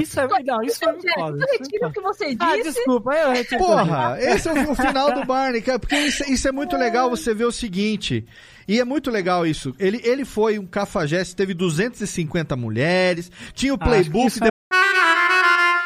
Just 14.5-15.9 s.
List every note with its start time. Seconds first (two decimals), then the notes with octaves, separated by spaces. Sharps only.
14.72 F#4
14.82 G4
14.93 F#4
15.03 E4
15.15 F4
15.29 F#4
15.42 F4
15.56 F4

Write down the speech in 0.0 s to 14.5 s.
Isso é, não, isso foi muito foda. Eu retiro o que você disse. Ah, desculpa, eu retiro. Porra, esse é o, o final do Barney, cara, porque isso, isso é muito legal você ver o seguinte. E é muito legal isso. Ele, ele foi um cafajeste, teve 250 mulheres, tinha o Ah, acho que playbook, é